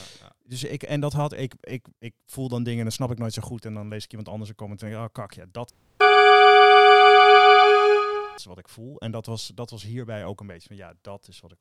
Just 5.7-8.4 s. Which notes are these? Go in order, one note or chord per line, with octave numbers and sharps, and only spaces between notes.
G#4 F#5 D6